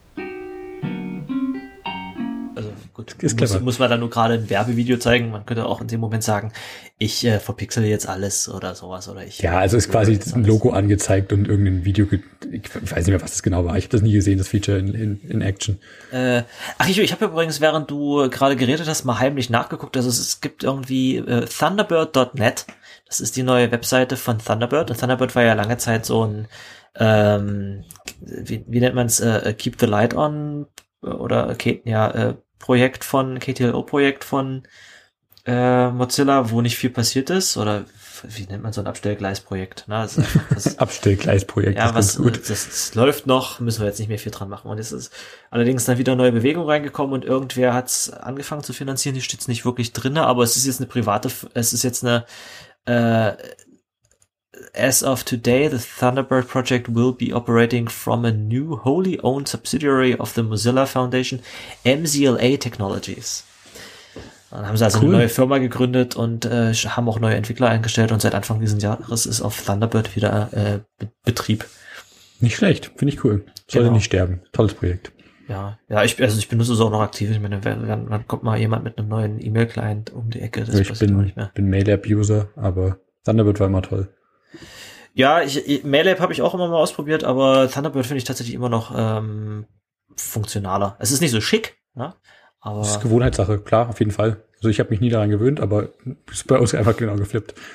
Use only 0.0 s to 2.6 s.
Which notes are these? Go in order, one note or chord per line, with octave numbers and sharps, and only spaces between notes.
D#4 F#4 G4
D3 F#3 A#3 B3 D#4
C4 C#4
G4
F#2 G4 F#5 G5 A#5
A#3 C#4 E4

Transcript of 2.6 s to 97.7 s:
Also gut, ist muss, muss man dann nur gerade ein Werbevideo zeigen. Man könnte auch in dem Moment sagen, ich äh, verpixel jetzt alles oder sowas oder ich. Ja, also ist quasi ein Logo angezeigt und irgendein Video. Ich weiß nicht mehr, was das genau war. Ich habe das nie gesehen, das Feature in, in, in Action. Äh, ach, ich, ich habe übrigens, während du gerade geredet hast, mal heimlich nachgeguckt. Also es, es gibt irgendwie äh, Thunderbird.net. Das ist die neue Webseite von Thunderbird. Und Thunderbird war ja lange Zeit so ein, ähm, wie, wie nennt man es, äh, Keep the Light On oder okay, ja, äh, Projekt von, KTLO-Projekt von äh, Mozilla, wo nicht viel passiert ist, oder wie nennt man so ein Abstellgleisprojekt? Ne? Das das, Abstellgleisprojekt. Ja, was gut. Das, das läuft noch, müssen wir jetzt nicht mehr viel dran machen. Und es ist allerdings dann wieder neue Bewegung reingekommen und irgendwer hat es angefangen zu finanzieren. Die steht nicht wirklich drinne, aber es ist jetzt eine private, es ist jetzt eine Uh, as of today, the Thunderbird project will be operating from a new wholly owned subsidiary of the Mozilla Foundation, MZLA Technologies. Dann haben sie also cool. eine neue Firma gegründet und äh, haben auch neue Entwickler eingestellt und seit Anfang dieses Jahres ist auf Thunderbird wieder äh, Betrieb. Nicht schlecht, finde ich cool. Sollte genau. nicht sterben. Tolles Projekt. Ja, ja, ich, also ich benutze es auch noch aktiv. Ich meine, wenn, wann kommt mal jemand mit einem neuen E-Mail-Client um die Ecke? Das ja, ich bin, nicht mehr. bin Mail-App-User, aber Thunderbird war immer toll. Ja, ich, Mail-App habe ich auch immer mal ausprobiert, aber Thunderbird finde ich tatsächlich immer noch ähm, funktionaler. Es ist nicht so schick, ne? Aber das ist Gewohnheitssache, klar, auf jeden Fall. Also ich habe mich nie daran gewöhnt, aber ist bei uns einfach genau geflippt.